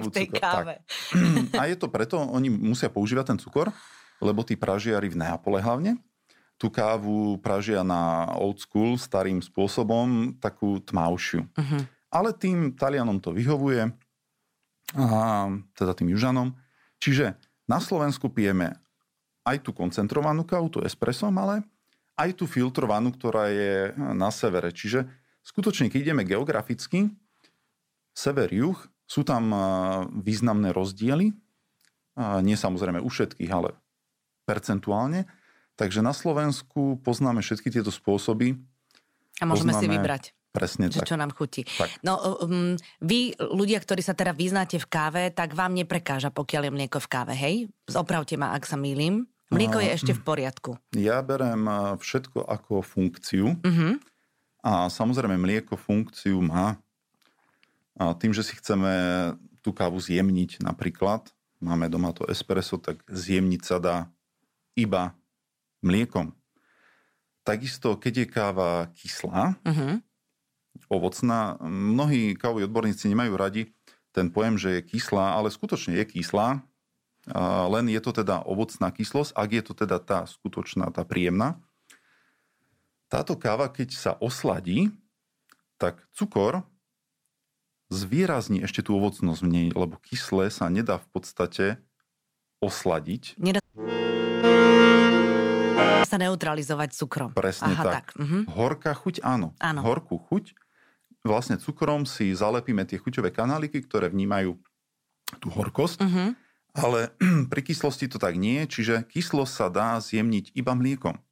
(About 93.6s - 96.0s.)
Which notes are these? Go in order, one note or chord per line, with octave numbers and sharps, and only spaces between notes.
A2 F3 A#3
A2 F3 A#3
A2 F3 A#3
A#2 F3 G#3 C4 D#4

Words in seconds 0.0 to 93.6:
v tej cukor, káve. tak. A je to preto, oni musia používať ten cukor, lebo tí pražiari v Neapole hlavne, tú kávu pražia na old school, starým spôsobom, takú tmavšiu. Mhm. Ale tým Talianom to vyhovuje, a teda tým južanom. Čiže na Slovensku pijeme aj tú koncentrovanú kávu, tú espresso, ale aj tú filtrovanú, ktorá je na severe. Čiže skutočne, keď ideme geograficky, sever-juh, sú tam a, významné rozdiely. Nie samozrejme u všetkých, ale percentuálne. Takže na Slovensku poznáme všetky tieto spôsoby. A môžeme si Poznáme- vybrať. Presne Že tak. čo nám chutí. Tak. No, um, vy, ľudia, ktorí sa teda vyznáte v káve, tak vám neprekáža, pokiaľ je mlieko v káve, hej? Opravte ma, ak sa mýlim. Mlieko je ešte v poriadku. Ja berem a, všetko ako funkciu Mhm. a samozrejme mlieko funkciu má. A tým, že si chceme tú kávu zjemniť napríklad, máme doma to espresso, tak zjemniť sa dá iba mliekom. Takisto, keď je káva kyslá, Mhm. ovocná. Mnohí kávoví odborníci nemajú radi ten pojem, že je kyslá, ale skutočne je kyslá, len je to teda ovocná kyslosť, ak je to teda tá skutočná, tá príjemná. Táto káva, keď sa osladí, tak cukor zvýrazní ešte tú ovocnosť v nej, lebo kyslé sa nedá v podstate osladiť. Nedá